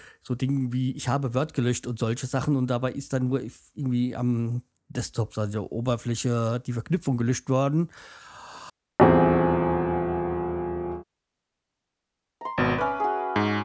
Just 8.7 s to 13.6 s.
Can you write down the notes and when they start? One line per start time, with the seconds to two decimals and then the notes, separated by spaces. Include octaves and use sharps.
9.00 D#1 E2 C4
12.41 A#5 C6
12.58 G#1 B2
12.78 C#4 B4 E5 D6
13.00 F#4 G#4
13.36 G#2